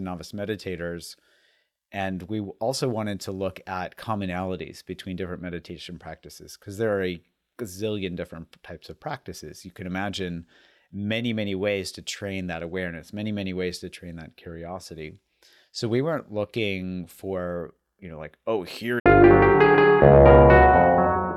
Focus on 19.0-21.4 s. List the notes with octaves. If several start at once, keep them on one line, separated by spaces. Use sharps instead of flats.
G1 F4
G4
F#3
G4
D3
G#4
F#3 G#4
C#2
B2 A#4
F#3 F#4
F2
F#3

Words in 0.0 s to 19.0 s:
novice meditators. And we also wanted to look at commonalities between different meditation practices because there are a gazillion different types of practices. You can imagine many, many ways to train that awareness, many, many ways to train that curiosity. So we weren't looking for you know, like, oh, here